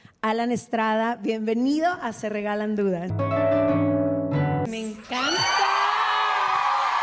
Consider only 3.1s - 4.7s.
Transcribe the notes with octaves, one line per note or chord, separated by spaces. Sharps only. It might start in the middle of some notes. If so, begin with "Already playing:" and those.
Already playing: G#2 E3
C#4 C#5
E5
D4 D5
D4 D5
G#2 E3 C#4 C#5
F#2 D3 B3 B4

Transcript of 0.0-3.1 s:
Alan Estrada, bienvenido a Se Regalan Dudas.